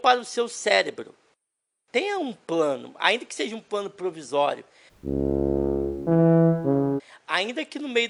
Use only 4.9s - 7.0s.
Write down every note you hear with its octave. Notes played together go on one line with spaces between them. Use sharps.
C#2
E3
C#3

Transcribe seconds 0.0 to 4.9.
para o seu cérebro. Tenha um plano, ainda que seja um plano provisório,